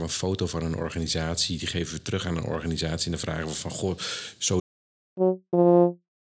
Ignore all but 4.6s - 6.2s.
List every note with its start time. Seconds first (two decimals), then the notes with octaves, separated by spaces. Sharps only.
5.19 F#3
5.53 F3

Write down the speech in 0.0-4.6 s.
we een foto van een organisatie. Die geven we terug aan een organisatie. En dan vragen we van, goh, zo